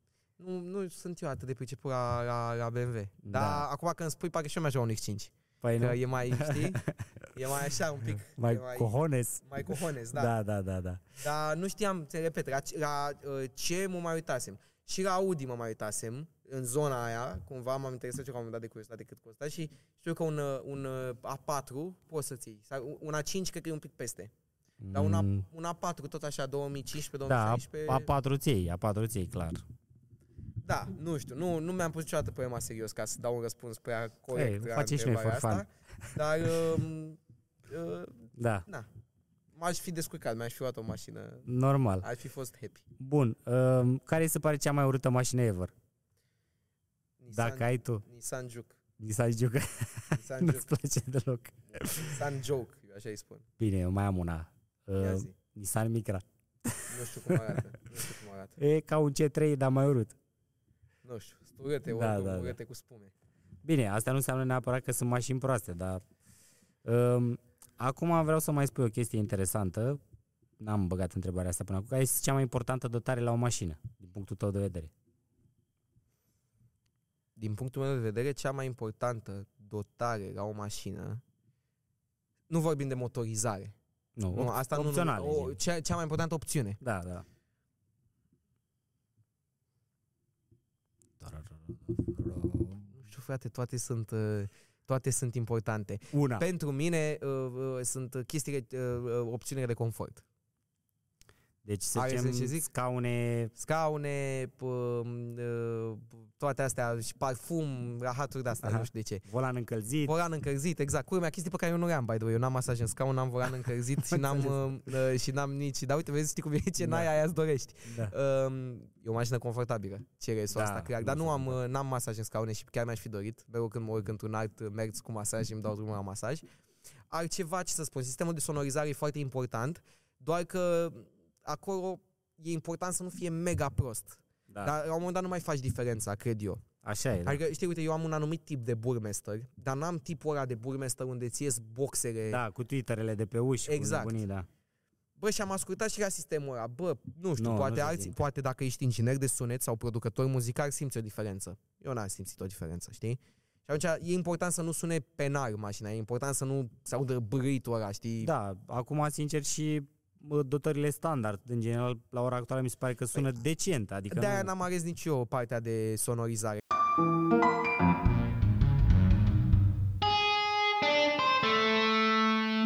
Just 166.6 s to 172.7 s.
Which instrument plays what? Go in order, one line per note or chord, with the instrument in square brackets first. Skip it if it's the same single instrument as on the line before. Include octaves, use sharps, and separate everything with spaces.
[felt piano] D6
E3
A#3
B5
D7
F2
[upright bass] A#2
G#2
C#3
A1
F#2
G#2
B1
G2
[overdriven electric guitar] G#4
D4
C5
A3